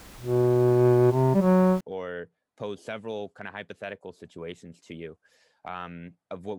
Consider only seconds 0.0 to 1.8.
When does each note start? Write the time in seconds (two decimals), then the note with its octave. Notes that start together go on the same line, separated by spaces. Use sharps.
0.20 B2
1.11 C3
1.34 G3
1.42 F#3